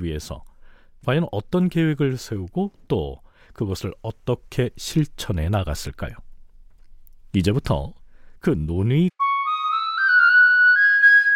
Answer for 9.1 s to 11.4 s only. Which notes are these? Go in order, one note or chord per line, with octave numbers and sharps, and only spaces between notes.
C#6
D#6
E6
G6
F#6
F6
F#6
G#6
G#6